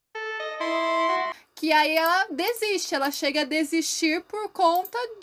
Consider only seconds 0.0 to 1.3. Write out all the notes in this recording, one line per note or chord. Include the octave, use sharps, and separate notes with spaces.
A4
D#5
E4 C6
F#4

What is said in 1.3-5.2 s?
que aí ela desiste, ela chega a desistir por conta